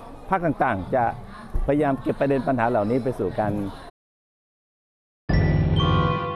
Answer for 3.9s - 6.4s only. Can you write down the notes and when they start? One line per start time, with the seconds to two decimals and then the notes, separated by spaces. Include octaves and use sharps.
5.29 G1 E2 G#2 B2 A6 B6
5.76 F4 G4 B4 C#6 G7